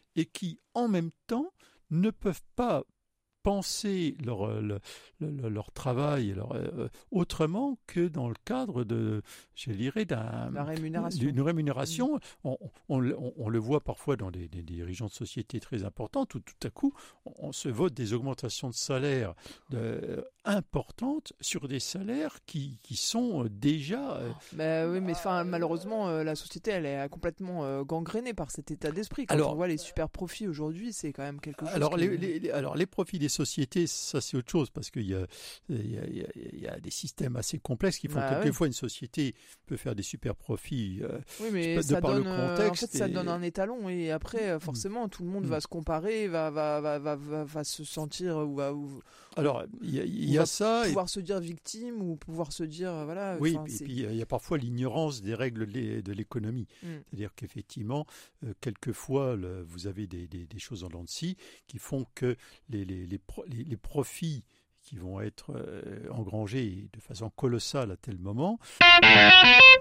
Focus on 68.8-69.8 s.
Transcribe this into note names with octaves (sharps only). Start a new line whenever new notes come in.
F4
A2
G#2
F#4
B3
C5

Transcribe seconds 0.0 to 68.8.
et qui, en même temps, ne peuvent pas penser leur, le- le- leur travail leur, euh, autrement que dans le cadre de, je dirais, d'un, La rémunération. d'une rémunération. On, on, on- on le voit parfois dans des, des dirigeants de sociétés très importantes où tout à coup, on, se vote des augmentations de salaire de, importantes sur des salaires qui, qui sont déjà... euh, Bah oui, mais enfin, malheureusement, euh, la société, elle est complètement euh, gangrénée par cet état d'esprit. Quand Alors- on voit les super profits aujourd'hui, c'est quand même quelque chose. Alors qui- les, les- les- alors les profits des sociétés, ça c'est autre chose parce qu'il y y, y a- des systèmes assez complexes qui font Bah que ouais. quelquefois une société peut faire des super profits. euh, Oui, mais de ça par le donne, euh, en contexte fait, ça donne un étalon et après, euh, forcément, tout le monde Mm. va se comparer, va, va, va, va, se sentir ou va ou alors il y a, y a ça. et- pouvoir se dire victime ou pouvoir se dire, euh, voilà. oui, et puis il y a parfois l'ignorance des règles de l'économie. Mm. C'est-à-dire qu'effectivement, euh, quelquefois, le- vous avez des, des, des choses en dents de scie qui font que les, les, les, pro- les- les profits qui vont être euh, engrangés de façon colossale à tel moment